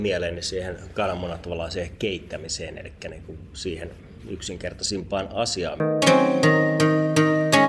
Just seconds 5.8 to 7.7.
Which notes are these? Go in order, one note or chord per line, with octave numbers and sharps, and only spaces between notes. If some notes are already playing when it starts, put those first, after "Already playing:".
Already playing: D#3 A3 B3
F#3 C4 C#4
D#3
D#3
D#3
G#3 C#4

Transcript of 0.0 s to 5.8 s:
mieleen siihen kananmunan tavallaan siihen keittämiseen, eli niin kuin siihen yksinkertaisimpaan asiaan,